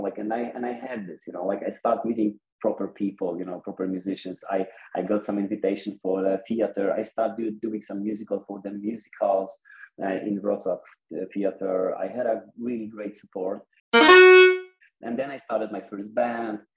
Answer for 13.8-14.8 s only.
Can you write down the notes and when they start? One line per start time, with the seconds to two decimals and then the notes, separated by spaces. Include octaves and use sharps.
13.94 A#3
14.01 D#4
14.09 F#4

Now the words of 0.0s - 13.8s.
Like and i and i had this you know? Like i start meeting proper people you know proper musicians. I i got some invitation for the theater. I started do, doing some musical for the musicals uh, in wrocław the theater. I had a really great support.